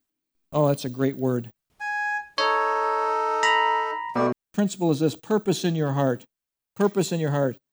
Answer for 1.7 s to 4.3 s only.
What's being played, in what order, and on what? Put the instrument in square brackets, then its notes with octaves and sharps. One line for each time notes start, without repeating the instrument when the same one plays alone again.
[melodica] G#5
[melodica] D#4 A4 [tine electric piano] C#5
[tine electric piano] A#5 B5
[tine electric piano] B2 [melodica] G3 A3 D5